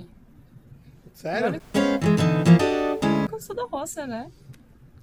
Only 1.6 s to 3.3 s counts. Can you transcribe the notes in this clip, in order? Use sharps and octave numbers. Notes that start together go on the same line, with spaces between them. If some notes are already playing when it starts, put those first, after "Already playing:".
G#3 B3 C#4 C5 C#5 F5
E3 F3 G#3
B2 D3 E3 D#4
E3 F3 A#3 F4
D4 F#4 G4 A4 D5 D#5
D2 G#3 C#4 E4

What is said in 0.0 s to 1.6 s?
Olha Sério?